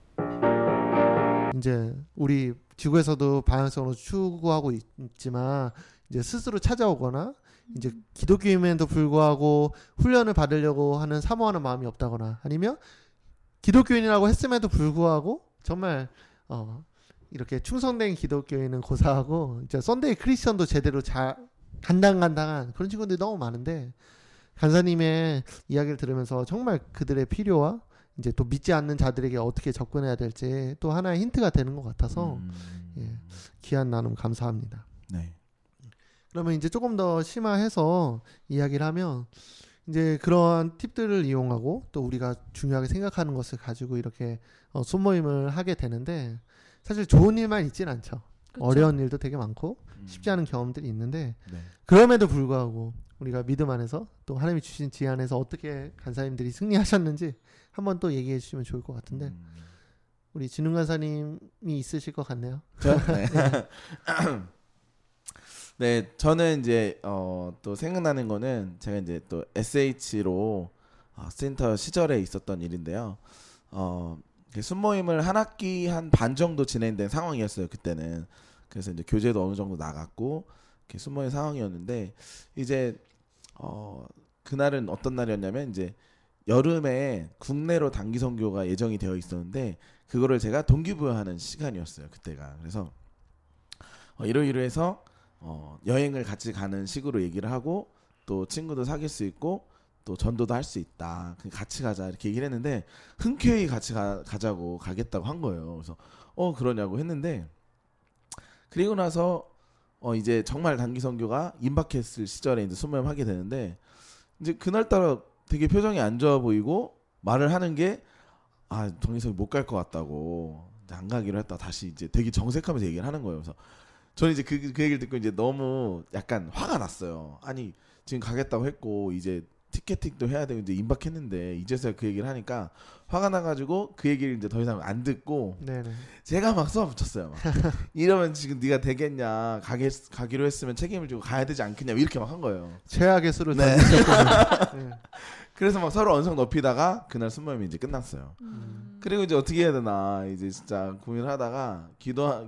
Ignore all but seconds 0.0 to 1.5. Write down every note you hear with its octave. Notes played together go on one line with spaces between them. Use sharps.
A#1
A#2 G3 A#3 D4
A#1
A#2 G3 A#3 D4
A#1